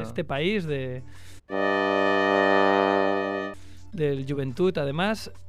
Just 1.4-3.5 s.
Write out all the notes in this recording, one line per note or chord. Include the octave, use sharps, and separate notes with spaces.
G2 D5 D#5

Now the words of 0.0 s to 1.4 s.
de este país, de,